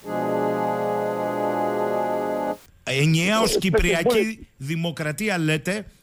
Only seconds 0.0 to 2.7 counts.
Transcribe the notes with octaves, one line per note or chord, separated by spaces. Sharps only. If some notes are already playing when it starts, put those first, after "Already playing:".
B2 F3 G#3 D4 G#4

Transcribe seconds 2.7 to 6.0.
Ενιαία ω Κυπριακή Δημοκρατία λέτε,